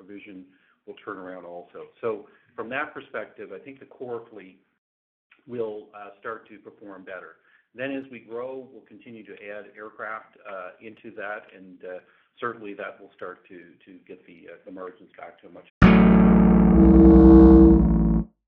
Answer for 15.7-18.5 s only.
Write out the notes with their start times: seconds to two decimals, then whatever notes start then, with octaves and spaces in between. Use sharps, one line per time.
15.82 A1 F#3 A3
16.68 C2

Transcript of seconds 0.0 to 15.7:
provision will turn around also. So from that perspective, I think the core fleet will uh, start to perform better. Then as we grow, we'll continue to add aircraft into that, and certainly that will start to get the margins back to a much